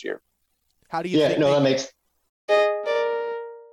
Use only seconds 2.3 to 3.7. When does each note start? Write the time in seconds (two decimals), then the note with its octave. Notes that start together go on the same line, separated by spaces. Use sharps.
2.49 G#4 D#5
2.86 A#4 D5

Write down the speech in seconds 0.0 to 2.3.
year. How do you? Yeah, no, they, that makes.